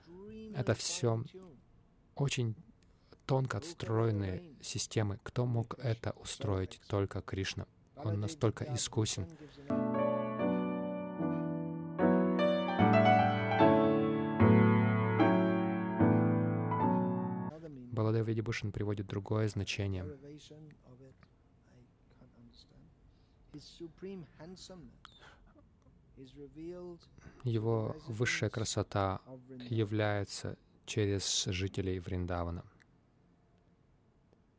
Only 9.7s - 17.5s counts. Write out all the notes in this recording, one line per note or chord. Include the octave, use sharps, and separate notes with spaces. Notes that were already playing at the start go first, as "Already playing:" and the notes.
Already playing: B2 A3 D4 E5
C#5
D5
F#3 B3 D4 D5
E3 B3 D4
F#3 B3 E4 C#5
D5
G5
A2 G3 D4 F#5
E5
F#5
G5
G5
D3 A3 C#4 E4 A5
A2 F#3 B3
F#3 C#4 E4 G5
A2 E3 B3 D4
B5
B2 F#3 C#4 A5